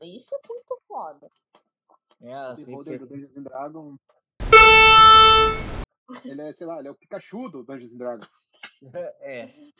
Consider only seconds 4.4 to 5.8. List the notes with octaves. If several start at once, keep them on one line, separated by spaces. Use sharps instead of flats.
A4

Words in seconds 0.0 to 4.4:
Isso é muito foda. É, as O Beholder do. Dungeons and Dragons,